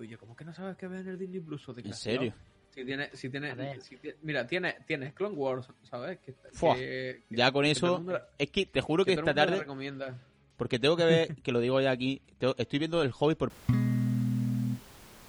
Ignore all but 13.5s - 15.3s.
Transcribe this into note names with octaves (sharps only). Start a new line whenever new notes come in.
B2 G#3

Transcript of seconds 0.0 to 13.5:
Y yo, ¿cómo que no sabes qué ver en el Disney Plus? ¿En desgraciado?". serio? Si tienes, si ver. si tie- mira, tienes, tienes Clone Wars, ¿sabes? Que, Fua, que- que- Ya con que eso, mundo la- es que te juro que esta la tarde, recomienda. porque tengo que ver, que lo digo ya aquí, tengo- estoy viendo el Hobbit por